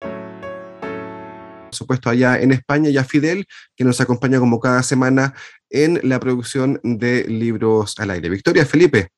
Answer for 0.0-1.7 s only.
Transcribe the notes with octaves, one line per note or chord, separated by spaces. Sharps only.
A2 F#3 A3 C#4 E4 C#5
C#5
A2 F#3 A3 C#4 E4 A4